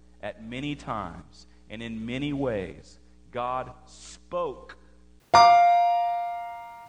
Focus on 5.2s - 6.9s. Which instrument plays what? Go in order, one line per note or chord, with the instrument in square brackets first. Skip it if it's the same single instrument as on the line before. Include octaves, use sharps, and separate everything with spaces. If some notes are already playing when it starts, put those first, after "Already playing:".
[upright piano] F5 A#5 D6